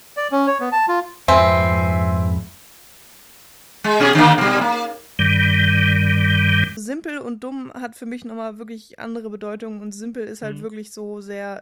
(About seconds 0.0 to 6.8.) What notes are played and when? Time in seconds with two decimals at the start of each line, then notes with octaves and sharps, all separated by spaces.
0.17 D5
0.32 C#4
0.47 C#5
0.60 B3
0.72 A5
0.88 F4
1.28 F2 G#2 F3 C4 B4 E5 G#5 C6
3.84 G#3
4.00 B2 C#4 G#4
4.15 D3 D#3 A#3
4.38 B2 G3
4.61 A#3
5.19 G2 D#3 G3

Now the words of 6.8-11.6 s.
simpel und dumm hat für mich nochmal wirklich andere Bedeutungen und simpel ist halt mhm. wirklich so sehr,